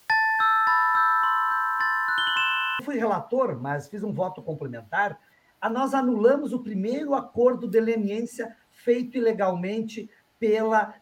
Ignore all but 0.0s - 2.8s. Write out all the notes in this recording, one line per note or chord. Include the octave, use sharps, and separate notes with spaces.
A5 A6
E6 G6
B5 A6
E6 G6
C6
G6
C6 A6
F#6
G7
F#7
C6 E7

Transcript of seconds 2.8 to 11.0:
fui relator, mas fiz um voto complementar. A, nós anulamos o primeiro acordo de leniência feito ilegalmente pela,